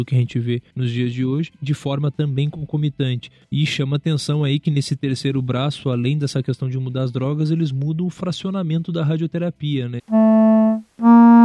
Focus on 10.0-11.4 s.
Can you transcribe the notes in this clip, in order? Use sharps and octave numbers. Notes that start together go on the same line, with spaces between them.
A3
A#3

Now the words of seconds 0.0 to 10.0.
que a gente vê nos dias de hoje, de forma também concomitante. E chama atenção aí que nesse terceiro braço, além dessa questão de mudar as drogas, eles mudam o fracionamento da radioterapia, né?